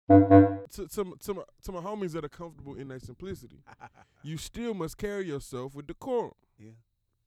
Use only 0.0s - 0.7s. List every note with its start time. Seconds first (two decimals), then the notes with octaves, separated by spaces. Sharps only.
0.10 G2
0.30 G2